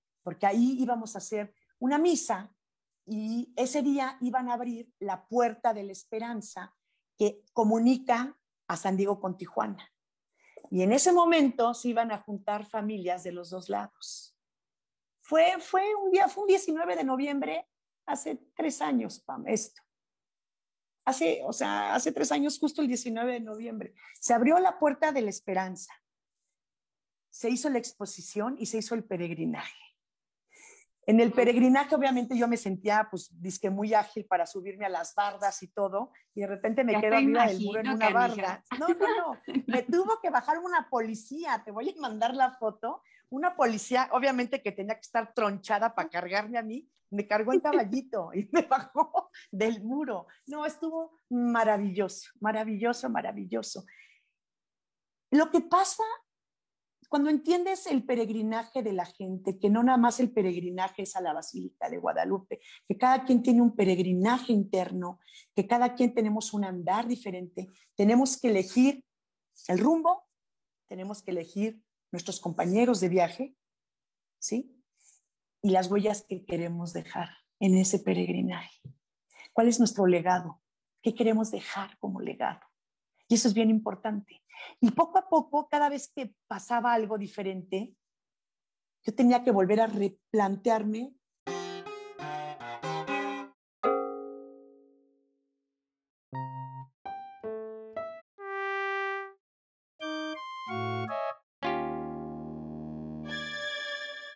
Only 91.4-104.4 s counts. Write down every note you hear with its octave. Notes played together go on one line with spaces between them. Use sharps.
F3 F4 G4
G#4
D3 F4
A#2
D#3 G4 C5
G3 C#4 C5
C#4 G#4 A#4 C5 F#5 D#6
C3 A#5
G5
A3
E5
G4
D#4 D6 G6
C6
A2 F#4 F5 C#6
C#5 D#5 E5 G#5
D#2 C#4 F4 G4
D5 G#6 A6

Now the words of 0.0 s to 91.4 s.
porque ahí íbamos a hacer una misa y ese día iban a abrir la puerta de la esperanza que comunica a San Diego con Tijuana. Y en ese momento se iban a juntar familias de los dos lados. Fue, fue un día, fue un 19 de noviembre, hace tres años, Pam, esto. Hace, o sea, hace tres años, justo el 19 de noviembre, se abrió la puerta de la esperanza. Se hizo la exposición y se hizo el peregrinaje. En el peregrinaje, obviamente, yo me sentía, pues, disque muy ágil para subirme a las bardas y todo, y de repente me quedo arriba del muro en una barda. No, no, no. Me tuvo que bajar una policía, te voy a mandar la foto. Una policía, obviamente, que tenía que estar tronchada para cargarme a mí, me cargó el caballito y me bajó del muro. No, estuvo maravilloso, maravilloso, maravilloso. Lo que pasa cuando entiendes el peregrinaje de la gente, que no nada más el peregrinaje es a la Basílica de Guadalupe, que cada quien tiene un peregrinaje interno, que cada quien tenemos un andar diferente, tenemos que elegir el rumbo, tenemos que elegir nuestros compañeros de viaje, ¿sí? Y las huellas que queremos dejar en ese peregrinaje. ¿Cuál es nuestro legado? ¿Qué queremos dejar como legado? Y eso es bien importante. Y poco a poco, cada vez que pasaba algo diferente, yo tenía que volver a replantearme